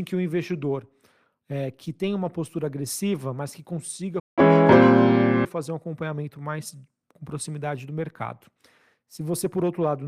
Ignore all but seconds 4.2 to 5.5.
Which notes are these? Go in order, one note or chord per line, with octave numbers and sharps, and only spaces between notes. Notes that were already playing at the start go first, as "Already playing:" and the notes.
E3 G#3 C#4 E4
A#2 G3 C4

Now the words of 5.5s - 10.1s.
fazer um acompanhamento mais com proximidade do mercado. Se você, por outro lado,